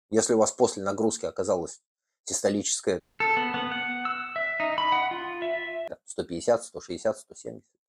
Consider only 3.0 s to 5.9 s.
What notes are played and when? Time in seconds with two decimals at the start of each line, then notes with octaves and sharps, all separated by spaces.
3.20 A4
3.37 B3
3.54 B3
3.71 F#5
4.05 E6
4.36 E5
4.60 D#4
4.78 B5
4.92 F#5
5.11 F4
5.42 E5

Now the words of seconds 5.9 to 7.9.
там, 150, 160, 170,